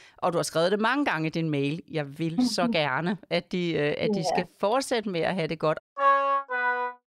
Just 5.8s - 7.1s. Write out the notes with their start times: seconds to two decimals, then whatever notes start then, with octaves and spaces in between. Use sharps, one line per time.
5.98 C#4 C#5
6.50 B3 B4